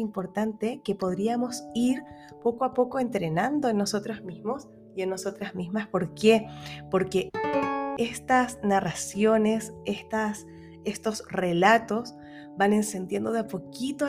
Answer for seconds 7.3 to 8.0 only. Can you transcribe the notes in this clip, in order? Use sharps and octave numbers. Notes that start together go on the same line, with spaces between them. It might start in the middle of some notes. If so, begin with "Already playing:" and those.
A4
D4
C#4
C#5